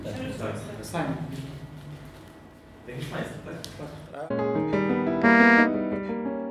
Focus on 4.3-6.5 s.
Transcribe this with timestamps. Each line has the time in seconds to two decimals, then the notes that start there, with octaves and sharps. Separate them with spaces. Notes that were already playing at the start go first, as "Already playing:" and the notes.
Already playing: A#2 G#3 C#4
4.39 G#4
4.55 D#3
4.73 G3
4.89 B3
5.06 E4
5.23 G3 A#3
5.40 B3
5.57 D#4
5.74 G3
5.92 G3
6.09 A#3
6.25 C#4